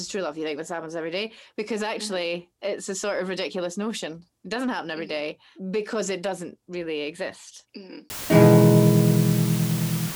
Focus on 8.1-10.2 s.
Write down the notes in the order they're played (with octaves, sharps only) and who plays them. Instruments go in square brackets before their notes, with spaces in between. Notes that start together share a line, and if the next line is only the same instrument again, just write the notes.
[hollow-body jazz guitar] B2 D#3 E3 G#3 D#4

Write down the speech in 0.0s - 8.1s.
is true love you think this happens every day because actually it's a sort of ridiculous notion it doesn't happen every Mhm. because it doesn't really exist Mm.